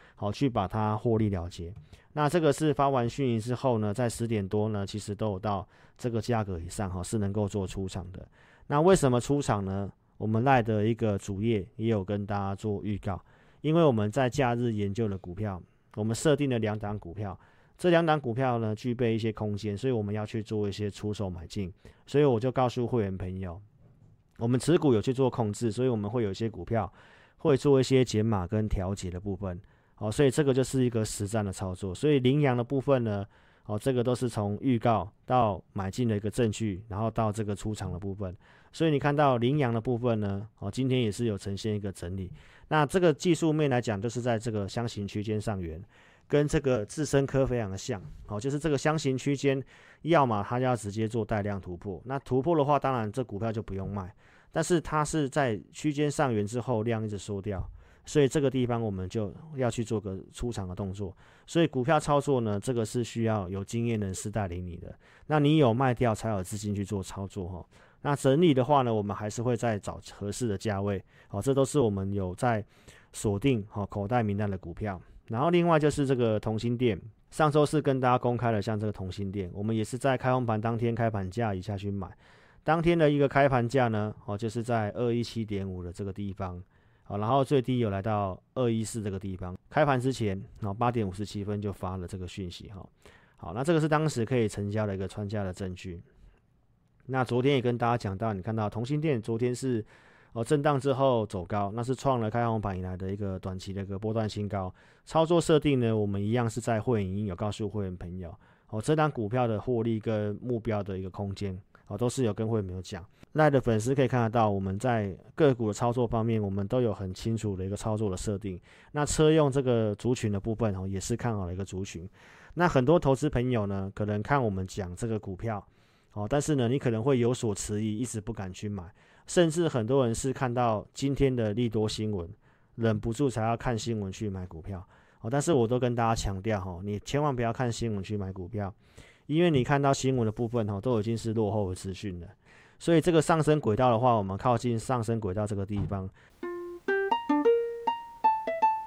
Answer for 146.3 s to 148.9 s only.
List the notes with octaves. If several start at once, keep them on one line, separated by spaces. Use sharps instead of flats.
F4
G4
A#5
D4
A#4
A#5
A5
E5
A5